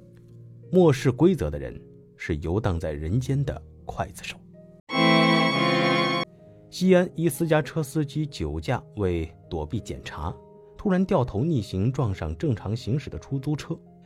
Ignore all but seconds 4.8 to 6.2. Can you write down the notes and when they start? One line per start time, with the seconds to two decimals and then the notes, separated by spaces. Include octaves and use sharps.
4.91 E3 A3 C4 E4 C#6
5.52 C#3 E3 G#3 C4 F4
5.83 C#6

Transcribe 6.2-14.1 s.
西安一私家车司机酒驾，为躲避检查，突然掉头逆行撞上正常行驶的出租车，